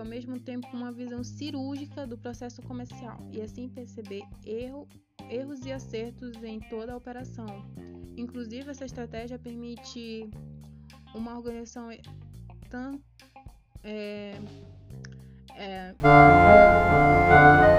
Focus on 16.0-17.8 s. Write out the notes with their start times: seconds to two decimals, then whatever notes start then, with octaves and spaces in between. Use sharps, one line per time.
16.03 D3 F5
16.25 F2
16.46 G#3
16.67 F2
16.88 D3
17.09 F2
17.30 D3 F#5
17.51 F2
17.62 D#5